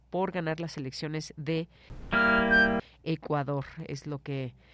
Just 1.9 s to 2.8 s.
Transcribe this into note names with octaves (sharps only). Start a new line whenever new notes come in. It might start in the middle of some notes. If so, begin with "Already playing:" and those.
G3 A#3 E4 F6
G6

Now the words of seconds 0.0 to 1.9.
por ganar las elecciones de